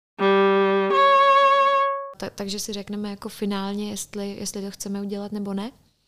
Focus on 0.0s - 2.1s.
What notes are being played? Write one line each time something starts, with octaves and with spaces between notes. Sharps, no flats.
G3
C#5